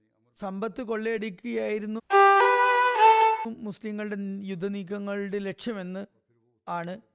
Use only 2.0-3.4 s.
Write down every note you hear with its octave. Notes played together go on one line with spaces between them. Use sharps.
G4
B4
A4